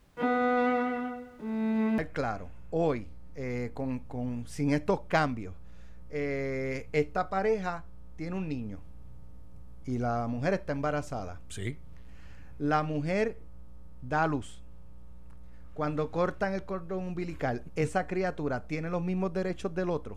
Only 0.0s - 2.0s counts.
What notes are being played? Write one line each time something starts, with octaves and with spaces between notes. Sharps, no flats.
B3
A3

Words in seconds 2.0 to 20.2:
estar claro. Hoy, eh, con, con- sin estos cambios, eh, esta pareja tiene un niño y la mujer está embarazada. Sí. La mujer da luz. Cuando cortan el cordón umbilical, esa criatura tiene los mismos derechos del otro.